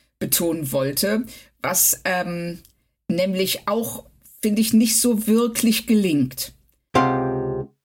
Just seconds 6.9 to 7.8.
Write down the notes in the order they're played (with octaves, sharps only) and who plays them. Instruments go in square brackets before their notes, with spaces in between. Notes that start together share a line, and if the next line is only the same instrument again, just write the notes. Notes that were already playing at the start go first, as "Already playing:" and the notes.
[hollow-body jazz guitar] C#2 C3 G4 F5 F#5 C6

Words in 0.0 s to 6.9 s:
betonen wollte, was ähm, nämlich auch, finde ich, nicht so wirklich gelingt.